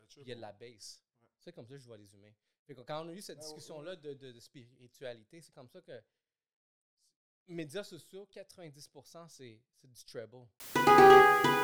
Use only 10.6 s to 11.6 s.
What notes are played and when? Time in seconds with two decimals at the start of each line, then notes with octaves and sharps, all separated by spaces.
10.76 B4
10.87 G#4
10.98 G4
11.10 G#4
11.44 B4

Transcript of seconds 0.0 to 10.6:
il y a de la bass. Ouais. C'est comme ça que je vois les humains. Fait que quand on a eu cette Ben, discussion-là de, de- de spiritualité, c'est comme ça que médias sociaux, 90% c'est c'est du treble.